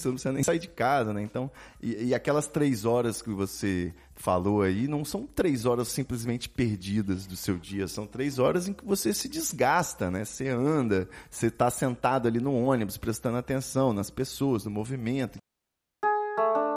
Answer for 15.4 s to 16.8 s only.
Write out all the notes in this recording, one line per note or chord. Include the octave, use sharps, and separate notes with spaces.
G#4
A3
D4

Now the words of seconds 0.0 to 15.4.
você não precisa nem sair de casa, né, então, e, e aquelas três horas que você falou aí, não são três horas simplesmente perdidas do seu dia, são três horas em que você se desgasta, né? Você anda, você tá sentado ali no ônibus, prestando atenção nas pessoas, no movimento, e